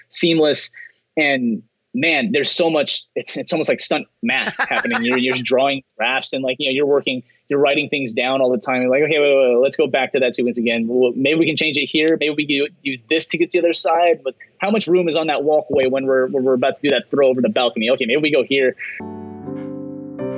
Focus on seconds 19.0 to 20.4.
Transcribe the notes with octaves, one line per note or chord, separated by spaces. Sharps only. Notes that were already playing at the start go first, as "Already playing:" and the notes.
Already playing: G2 F#3 A3 F#5
D3 G3 C4
C3 G3 C4 D5